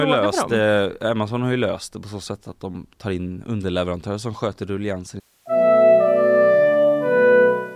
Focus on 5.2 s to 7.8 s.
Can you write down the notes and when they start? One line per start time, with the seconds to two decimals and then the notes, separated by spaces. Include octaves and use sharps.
5.49 B2 F#3 A3 E5
6.00 B2 F#3 A3 D5
6.51 D3 A3
7.02 B2 F#3 A3 B4